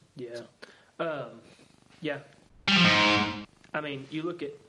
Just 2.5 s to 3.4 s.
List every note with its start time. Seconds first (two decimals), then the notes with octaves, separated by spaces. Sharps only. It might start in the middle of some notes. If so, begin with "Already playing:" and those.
2.68 G3
2.76 F3
2.84 G#2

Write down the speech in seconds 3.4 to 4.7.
I mean, you look at